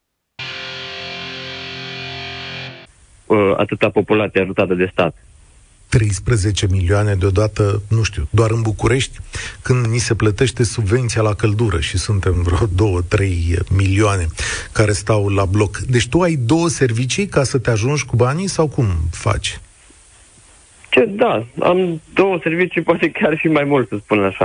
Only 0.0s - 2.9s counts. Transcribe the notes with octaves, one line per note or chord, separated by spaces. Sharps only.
C3 F3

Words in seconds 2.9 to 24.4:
uh, atâta populație ajutată de stat? 13 milioane deodată, nu știu, doar în București, când ni se plătește subvenția la căldură și suntem vreo 2-3 milioane care stau la bloc. Deci tu ai două servicii ca să te ajungi cu banii sau cum faci? Ce, da, am două servicii, poate chiar și mai mult, să spun așa.